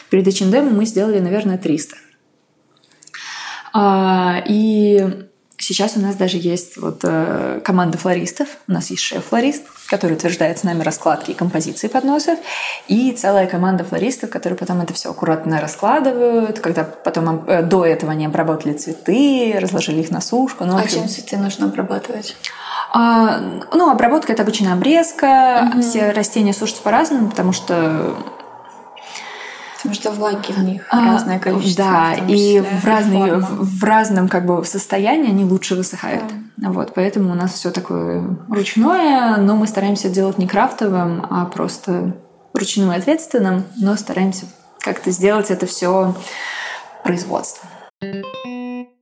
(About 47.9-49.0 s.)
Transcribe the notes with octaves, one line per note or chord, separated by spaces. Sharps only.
G3
G3
C5
C5
B3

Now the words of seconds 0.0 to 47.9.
Перед H&M мы сделали, наверное, 300. А, и сейчас у нас даже есть вот э, команда флористов. У нас есть шеф-флорист, который утверждает с нами раскладки и композиции подносов, и целая команда флористов, которые потом это все аккуратно раскладывают, когда потом э, до этого они обработали цветы, разложили их на сушку. Ну, а общем, чем цветы нужно обрабатывать? А, ну, обработка это обычно обрезка. Угу. Все растения сушатся по-разному, потому что Потому что влаги в них а, разное количество. Да, и в, разные, в, в разном как бы состоянии они лучше высыхают. Да. Вот, поэтому у нас все такое ручное, но мы стараемся делать не крафтовым, а просто ручным и ответственным, но стараемся как-то сделать это все производство.